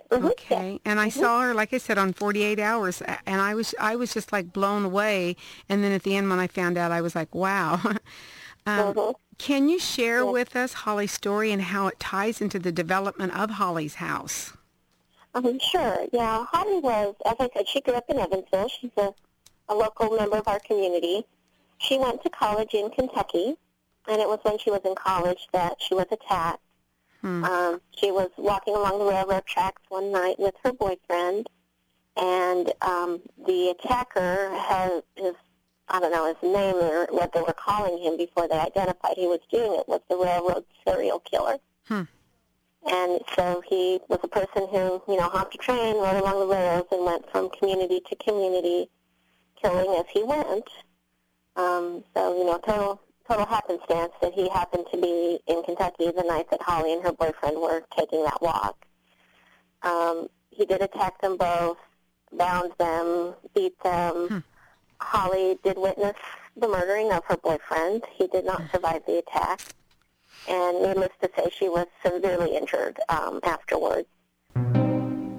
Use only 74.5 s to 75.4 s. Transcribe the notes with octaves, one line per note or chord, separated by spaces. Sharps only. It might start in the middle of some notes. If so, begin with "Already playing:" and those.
B2
G3 C4 D#4